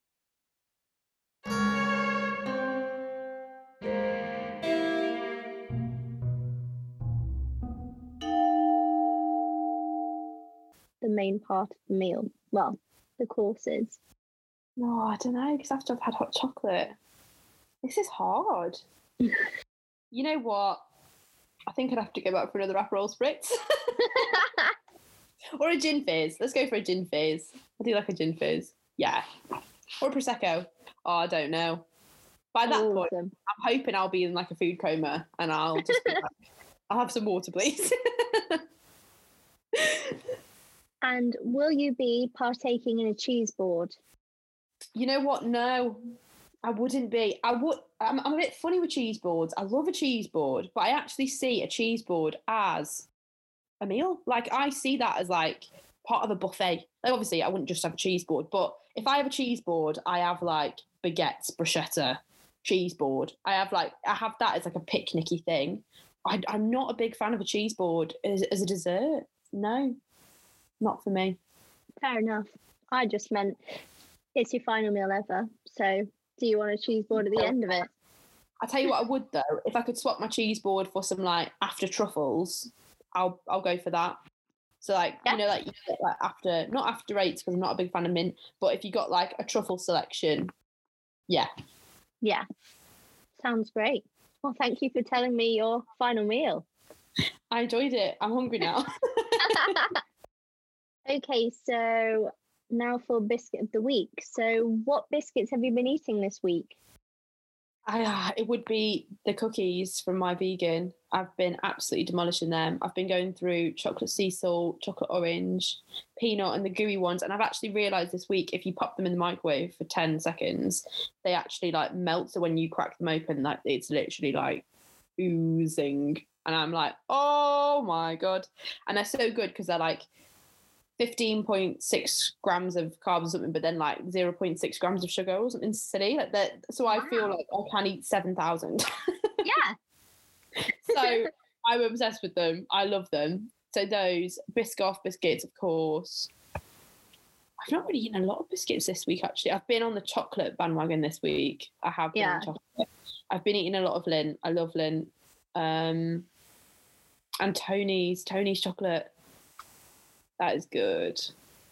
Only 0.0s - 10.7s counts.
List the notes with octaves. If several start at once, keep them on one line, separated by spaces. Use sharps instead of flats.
C#2 A#4 C#5
C4
G#3 A#3 G4 A#4 C5
A#3 E4 G4
B2 A#3
B2
D#1 A#2
C2
D#1 B3
D#4 A4 F5 G5